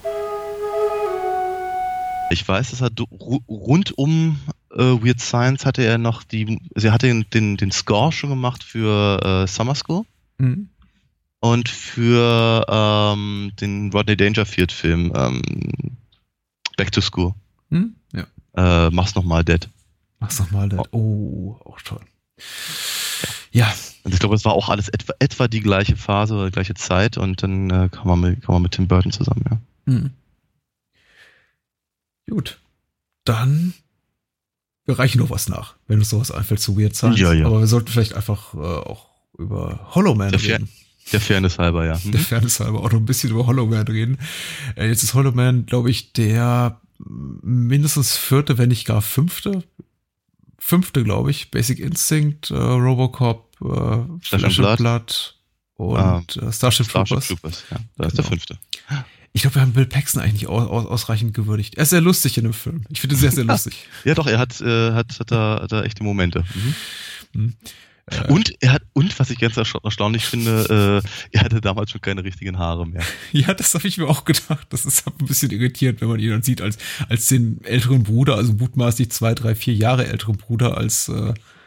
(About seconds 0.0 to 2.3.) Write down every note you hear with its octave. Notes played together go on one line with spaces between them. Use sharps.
G#4 E5
E5
G#5
F#4 F#5